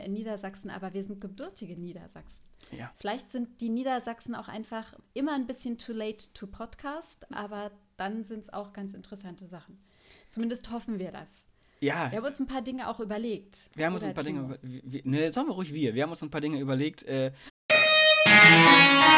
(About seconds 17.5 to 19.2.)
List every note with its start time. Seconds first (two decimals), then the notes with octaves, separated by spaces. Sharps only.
17.71 D#5
18.26 G#3
18.42 E3
18.67 C#4
19.01 D#4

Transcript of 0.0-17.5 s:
in Niedersachsen, aber wir sind gebürtige Niedersachsen. Ja. Vielleicht sind die Niedersachsen auch einfach immer ein bisschen too late to podcast, aber dann sind es auch ganz interessante Sachen. Zumindest hoffen wir das. Ja. Wir haben uns ein paar Dinge auch überlegt. Wir haben uns ein paar Timo? Dinge, ne, sagen wir ruhig wir. Wir haben uns ein paar Dinge überlegt. Äh,